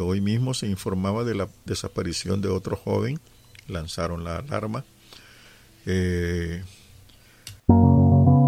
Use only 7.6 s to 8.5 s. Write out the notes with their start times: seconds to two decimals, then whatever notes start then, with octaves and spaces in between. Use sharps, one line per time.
7.69 F#2 A#3
7.83 C#3
7.97 F#2
8.12 C#3
8.26 C#3 B3